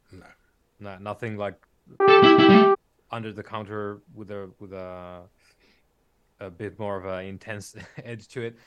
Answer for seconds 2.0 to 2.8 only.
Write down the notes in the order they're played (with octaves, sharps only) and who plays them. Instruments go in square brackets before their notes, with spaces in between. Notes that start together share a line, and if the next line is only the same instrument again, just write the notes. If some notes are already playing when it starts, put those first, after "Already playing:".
Already playing: [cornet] G4
[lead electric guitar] A4
E4
[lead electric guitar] E4 [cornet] G4
[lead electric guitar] G3
A3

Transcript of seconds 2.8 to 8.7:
under the counter with a with a a bit more of an intense edge to it.